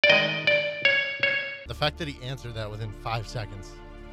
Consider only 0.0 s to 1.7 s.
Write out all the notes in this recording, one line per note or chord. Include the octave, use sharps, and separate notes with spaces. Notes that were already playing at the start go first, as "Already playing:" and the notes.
D5
D#3 G#3 D#5
D5
C#5
C#5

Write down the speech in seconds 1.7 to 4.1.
The fact that he answered that within five seconds.